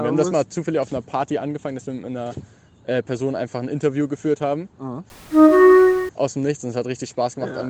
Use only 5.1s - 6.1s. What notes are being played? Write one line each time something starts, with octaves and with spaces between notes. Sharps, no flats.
D#4
F#4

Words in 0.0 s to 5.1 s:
Wir haben das mal zufällig auf einer Party angefangen, dass wir mit einer äh, Person einfach ein Interview geführt haben, Aha.